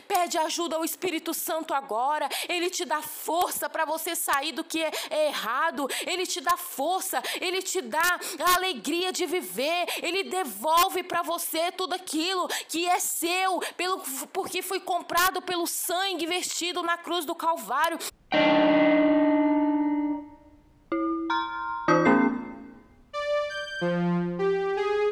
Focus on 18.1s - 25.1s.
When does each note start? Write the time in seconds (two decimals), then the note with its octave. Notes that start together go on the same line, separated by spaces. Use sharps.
18.32 D4 D#4 G5
20.92 E4
21.30 A#5 C6 F6
21.88 E3 D#4 F4 C5 D#6 G6
22.05 A3 B3 C#4 G#4 C7
23.13 D5
23.49 G6
23.81 F3
24.39 G4
24.77 G#4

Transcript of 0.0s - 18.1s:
Pede ajuda ao Espírito Santo agora. Ele te dá força para você sair do que é errado. Ele te dá força, ele te dá a alegria de viver. Ele devolve para você tudo aquilo que é seu, pelo porque foi comprado pelo sangue vestido na cruz do Calvário.